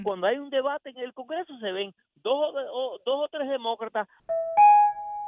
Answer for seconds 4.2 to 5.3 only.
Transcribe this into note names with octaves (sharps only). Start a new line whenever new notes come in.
E5
G#5